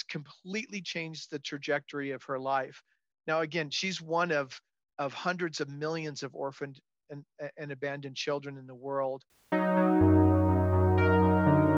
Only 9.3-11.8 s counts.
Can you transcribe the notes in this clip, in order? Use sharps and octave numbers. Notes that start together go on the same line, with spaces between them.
F#3 D#4
F#3
F#2
F#2
F#2
F#2
F#2 A#4
F#2
D3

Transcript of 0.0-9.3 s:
completely changed the trajectory of her life now again she's one of of hundreds of millions of orphaned and, and abandoned children in the world